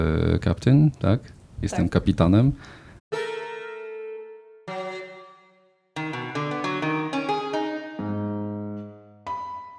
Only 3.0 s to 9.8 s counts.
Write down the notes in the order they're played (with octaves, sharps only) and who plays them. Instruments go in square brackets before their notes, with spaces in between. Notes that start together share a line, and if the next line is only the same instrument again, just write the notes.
[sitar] A3 A4 A#4
F#3
[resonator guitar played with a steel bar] D#3
B2
D3
B3
F#3
D#3
C#4
G#4
D#4
[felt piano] G#2
B5